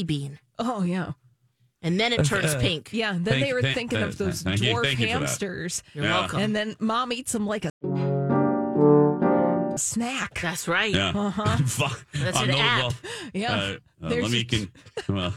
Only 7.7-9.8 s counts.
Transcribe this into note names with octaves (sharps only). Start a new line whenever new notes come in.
C#3 F#3
A#3 D4 G4
D3 F#3
F3 A#3 D4 G4